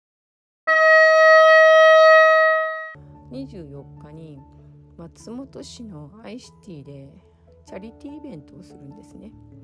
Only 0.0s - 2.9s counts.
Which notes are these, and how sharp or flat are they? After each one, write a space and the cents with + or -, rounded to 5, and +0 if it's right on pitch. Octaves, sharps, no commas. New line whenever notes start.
D#5 +35